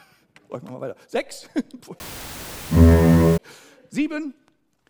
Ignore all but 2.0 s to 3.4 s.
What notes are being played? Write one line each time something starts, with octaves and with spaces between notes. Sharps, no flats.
E2